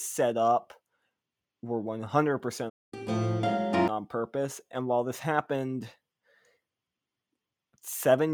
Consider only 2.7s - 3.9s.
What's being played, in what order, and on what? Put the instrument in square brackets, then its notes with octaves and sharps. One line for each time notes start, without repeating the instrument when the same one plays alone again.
[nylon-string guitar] G4
A2 F3 A3
[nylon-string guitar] F#3 G#3 [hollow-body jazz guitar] F5
[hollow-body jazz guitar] F#2 F4 A#4 [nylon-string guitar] E4 G#4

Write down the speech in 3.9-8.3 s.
on purpose. And while this happened seven